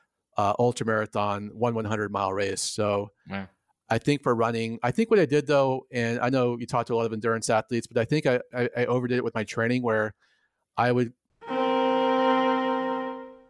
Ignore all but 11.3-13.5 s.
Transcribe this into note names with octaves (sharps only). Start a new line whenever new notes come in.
C4 A#4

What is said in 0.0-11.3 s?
uh, ultra marathon, one 100 mile race. So wow. I think for running, I think what I did though, and I know you talked to a lot of endurance athletes, but I think I, I, I overdid it with my training where I would